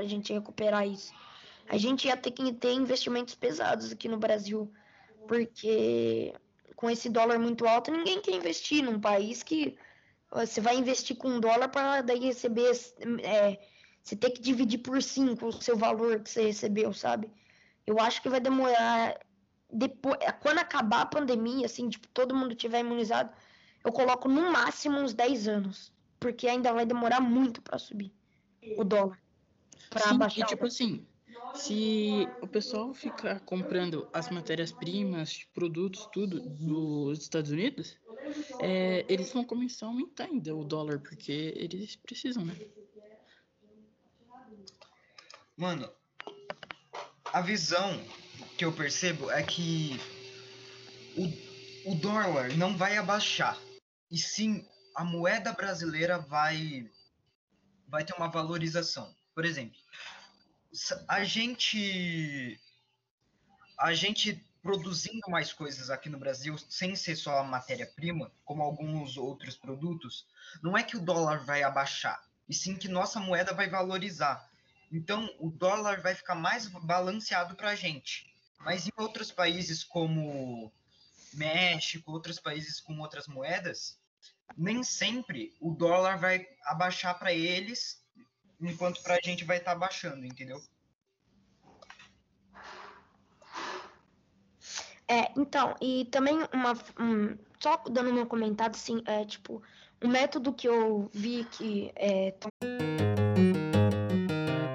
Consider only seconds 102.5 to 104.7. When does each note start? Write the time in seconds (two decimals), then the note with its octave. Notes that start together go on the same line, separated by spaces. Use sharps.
102.62 B3
102.79 D#3
102.98 G#2
103.17 G#2
103.36 F#3
103.54 D#3
103.73 G#2
103.91 G#2
104.10 F#3
104.29 D#3
104.47 C3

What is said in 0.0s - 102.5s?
a gente recuperar isso a gente ia ter que ter investimentos pesados aqui no Brasil, porque com esse dólar muito alto, ninguém quer investir num país que você vai investir com um dólar para daí receber, é, você ter que dividir por cinco o seu valor que você recebeu, sabe? Eu acho que vai demorar depois, quando acabar a pandemia, assim, tipo, todo mundo tiver imunizado, eu coloco no máximo uns 10 anos, porque ainda vai demorar muito para subir o dólar. Para baixar. E, tipo assim, se o pessoal ficar comprando as matérias-primas, produtos, tudo dos Estados Unidos, é, eles vão começar a aumentar ainda o dólar, porque eles precisam, né? Mano, a visão que eu percebo é que o, o dólar não vai abaixar, e sim a moeda brasileira vai, vai ter uma valorização. Por exemplo, a gente a gente produzindo mais coisas aqui no Brasil sem ser só a matéria-prima, como alguns outros produtos, não é que o dólar vai abaixar, e sim que nossa moeda vai valorizar. Então, o dólar vai ficar mais balanceado para a gente. Mas em outros países como México, outros países com outras moedas, nem sempre o dólar vai abaixar para eles enquanto para a gente vai estar tá baixando, entendeu? É, então, e também uma. Um, só dando meu comentário, assim, é tipo, um método que eu vi que estão